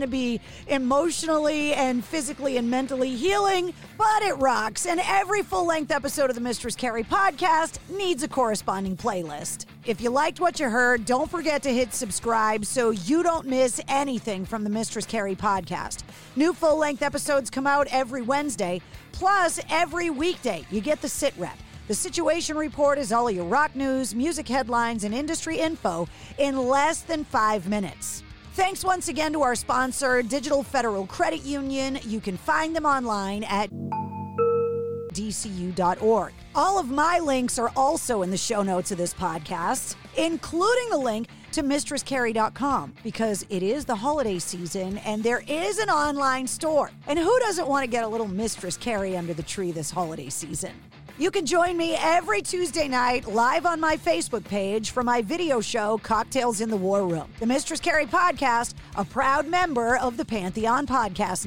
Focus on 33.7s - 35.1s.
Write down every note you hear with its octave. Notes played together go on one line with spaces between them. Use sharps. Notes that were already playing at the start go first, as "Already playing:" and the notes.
Already playing: G2 D3 G3 A#3 E4
A5
A#4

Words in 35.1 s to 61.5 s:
dcu.org. All of my links are also in the show notes of this podcast, including the link to mistresscarrie.com because it is the holiday season and there is an online store. And who doesn't want to get a little Mistress Carrie under the tree this holiday season? You can join me every Tuesday night live on my Facebook page for my video show, Cocktails in the War Room. The Mistress Carrie Podcast, a proud member of the Pantheon Podcast